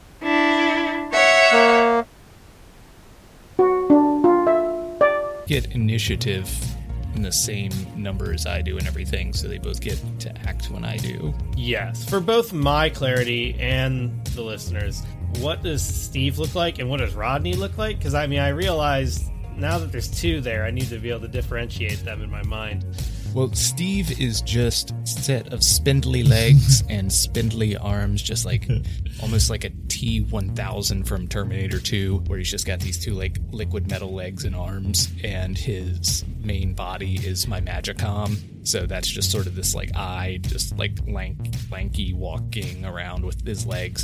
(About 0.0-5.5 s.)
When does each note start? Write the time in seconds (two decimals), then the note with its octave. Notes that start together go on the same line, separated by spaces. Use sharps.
0.23 D4 E4
1.12 C#5 E5 F#5
1.52 A#3
3.59 F#4
3.90 D4
4.24 F4
4.47 E5
5.01 D5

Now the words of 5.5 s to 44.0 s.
get initiative in the same number as I do and everything, so they both get to act when I do. Yes, for both my clarity and the listeners, what does Steve look like and what does Rodney look like? Because I mean, I realized now that there's two there, I need to be able to differentiate them in my mind. Well, Steve is just a set of spindly legs and spindly arms, just like almost like a T one thousand from Terminator Two, where he's just got these two like liquid metal legs and arms, and his main body is my Magicom. So that's just sort of this like eye, just like lank, lanky walking around with his legs